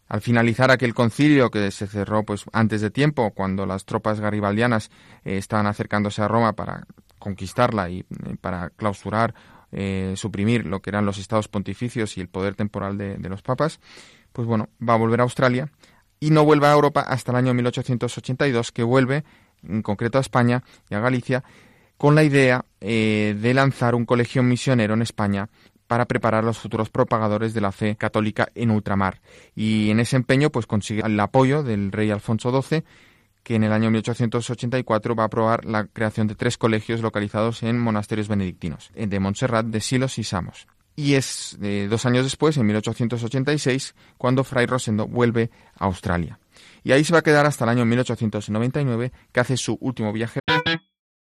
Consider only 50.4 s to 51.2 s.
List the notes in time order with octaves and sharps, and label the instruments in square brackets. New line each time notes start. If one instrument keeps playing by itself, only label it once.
[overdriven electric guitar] D#3 [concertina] B4
[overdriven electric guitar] E3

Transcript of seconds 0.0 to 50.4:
Al finalizar aquel concilio que se cerró pues antes de tiempo, cuando las tropas garibaldianas eh, estaban acercándose a Roma para conquistarla y para clausurar eh, suprimir lo que eran los estados pontificios y el poder temporal de, los papas, pues bueno, va a volver a Australia y no vuelve a Europa hasta el año 1882, que vuelve en concreto a España y a Galicia, con la idea eh, de lanzar un colegio misionero en España para preparar a los futuros propagadores de la fe católica en ultramar. Y en ese empeño pues consigue el apoyo del rey Alfonso XII que en el año 1884 va a aprobar la creación de tres colegios localizados en monasterios benedictinos, de Montserrat, de Silos y Samos. y es eh, dos años después, en 1886, cuando Fray Rosendo vuelve a Australia. Y ahí se va a quedar hasta el año 1899, que hace su último viaje